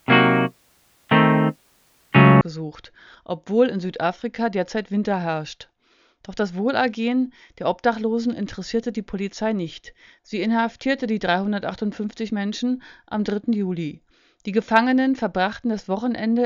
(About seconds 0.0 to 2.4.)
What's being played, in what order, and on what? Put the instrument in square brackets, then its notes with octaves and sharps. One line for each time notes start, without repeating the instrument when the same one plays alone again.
[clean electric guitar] C3 F#3 A#3 D#4 F#4
D#3 A3 C4 D#4
C#2 C#3 F#3 A3 C#4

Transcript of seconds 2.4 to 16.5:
gesucht, obwohl in Südafrika derzeit Winter herrscht. Doch das Wohlergehen der Obdachlosen interessierte die Polizei nicht. Sie inhaftierte die 358 Menschen am 3. Juli die Gefangenen verbrachten das Wochenende